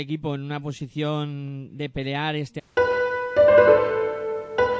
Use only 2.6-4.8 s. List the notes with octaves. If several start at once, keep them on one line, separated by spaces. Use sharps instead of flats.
B4
D5
C5
B4
A4
B4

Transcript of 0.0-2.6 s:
equipo en una posición de pelear este